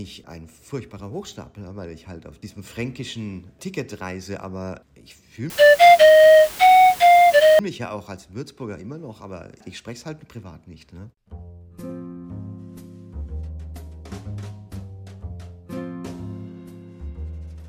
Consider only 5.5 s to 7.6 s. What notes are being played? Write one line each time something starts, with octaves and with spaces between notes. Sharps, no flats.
D5
F5
D#5
F#5
F5
D5
D#5